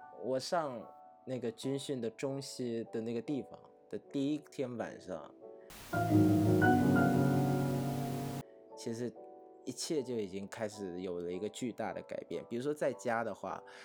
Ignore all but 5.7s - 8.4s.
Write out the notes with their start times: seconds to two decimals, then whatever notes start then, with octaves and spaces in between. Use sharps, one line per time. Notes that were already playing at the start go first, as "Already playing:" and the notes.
5.93 A1 F5 F6
6.10 G#2 D#3 F#3
6.28 A1
6.45 G#2 D#3 F#3
6.62 G1 F#5 F#6
6.79 F#2 C#3
6.96 G1 F5 F6
7.13 C#3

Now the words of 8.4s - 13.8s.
其实。一切就已经开始有了一个巨大的改变。比如说在家的话，